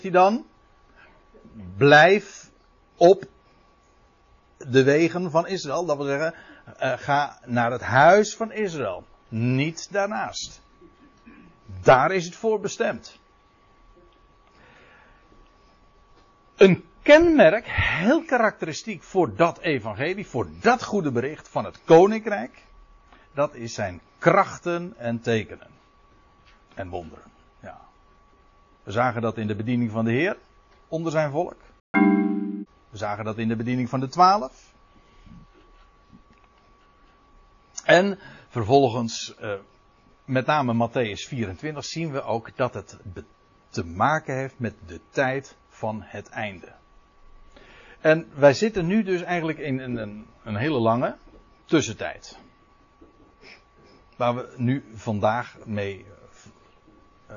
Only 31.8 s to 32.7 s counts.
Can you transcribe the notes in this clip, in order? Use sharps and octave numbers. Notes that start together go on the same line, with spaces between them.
G3 A3 D4 D#4 G4